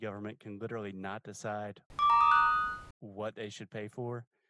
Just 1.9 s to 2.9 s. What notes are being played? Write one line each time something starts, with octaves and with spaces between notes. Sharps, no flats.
D6
A#5
D#6
F#6